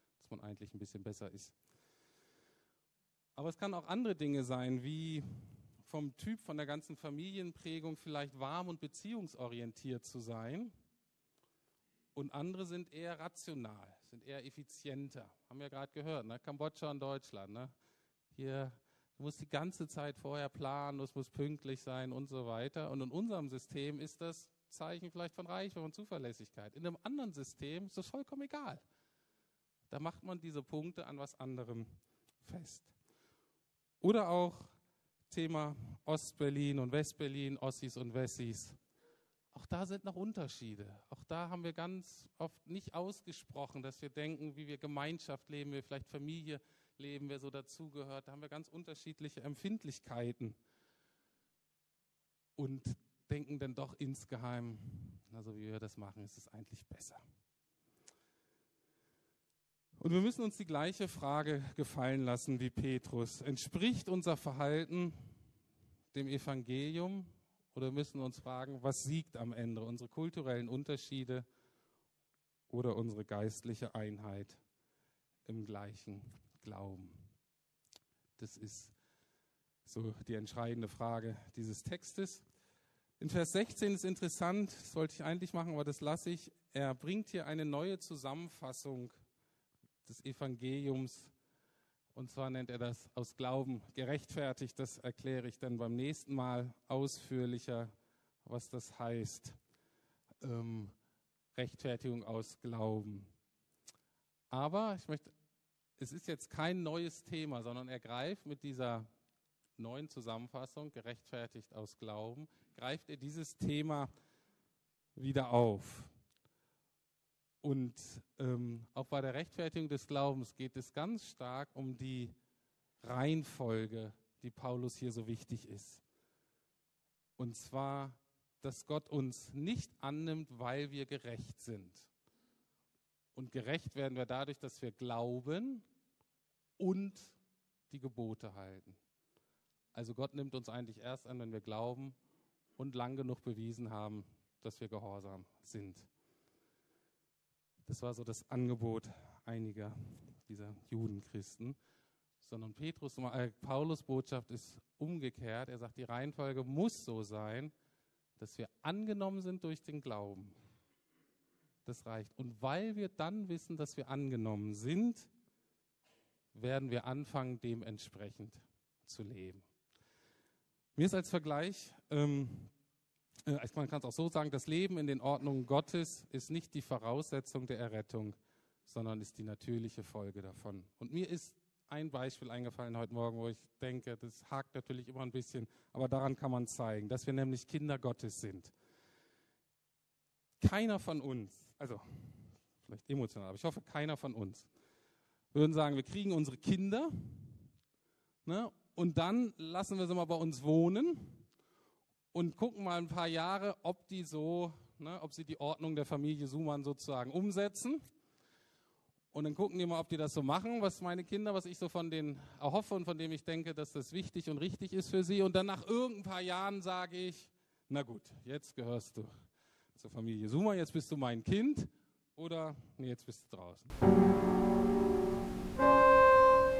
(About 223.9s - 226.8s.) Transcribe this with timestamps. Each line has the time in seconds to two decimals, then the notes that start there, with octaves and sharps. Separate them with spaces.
224.02 A#1 F#3 G3
225.79 C#4 C5 D5